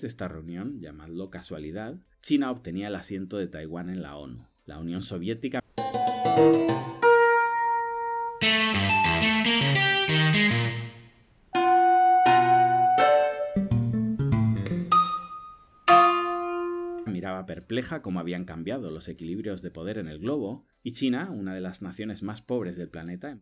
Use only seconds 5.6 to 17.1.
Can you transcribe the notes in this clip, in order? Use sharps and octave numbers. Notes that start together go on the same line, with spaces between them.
C4
B3
B3
E3
D#3
E4
C3
A#4
A3
G2
A5
E2
A3
A#3
C#3
G4
D#3
G#3
A#2
F4 F#5
B2 F4 A#5
A4 C5 D5
G3
A#2
A3
C#3
A2
G2
F3
D#6
F4 F5 C#6 D#6